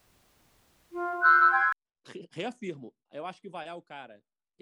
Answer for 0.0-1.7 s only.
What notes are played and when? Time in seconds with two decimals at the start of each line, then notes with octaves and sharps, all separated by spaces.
0.91 F4
1.22 C6 E6 F#6 G6
1.38 E6
1.52 G5 C6 G#6